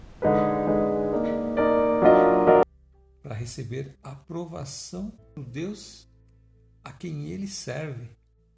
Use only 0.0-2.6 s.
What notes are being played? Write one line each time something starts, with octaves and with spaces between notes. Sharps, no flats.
D3 G#3 D#4 G#4 B4
D3 G#3 D#4 G#4 B4
A#3 D#4 A#4 D5
A#3 D#4 A#4 D5
F#3 D4 F4 A#4 D#5
F#3 D4 F4 A#4 D#5